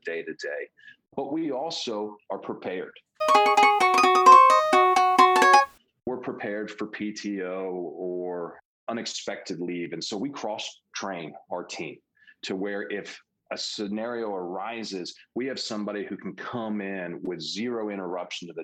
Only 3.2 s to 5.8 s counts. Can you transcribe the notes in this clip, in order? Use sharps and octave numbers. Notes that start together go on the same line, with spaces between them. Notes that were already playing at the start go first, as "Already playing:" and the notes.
Already playing: D#5
C#6
G#4
C#6
G#4
C#6
F#4 C#6
C#6
D#6
F#4
D#6
C5
C#6
D#5
F#4
F#4
F#4 C6
A5
C#5
G#5